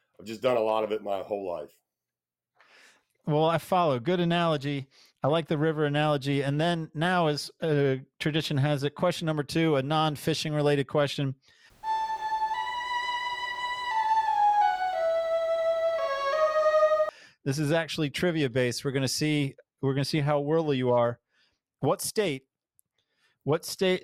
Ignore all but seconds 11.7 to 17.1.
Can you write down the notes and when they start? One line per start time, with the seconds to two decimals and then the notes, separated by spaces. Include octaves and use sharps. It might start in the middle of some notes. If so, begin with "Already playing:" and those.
11.85 A5
12.19 A5
12.54 B5
13.57 B5
13.91 A5
14.26 G#5
14.61 F#5
14.95 E5
15.98 C#5
16.32 D#5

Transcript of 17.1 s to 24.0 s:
This is actually trivia based. We're going to see. We're going to see how worldly you are. What state? What state?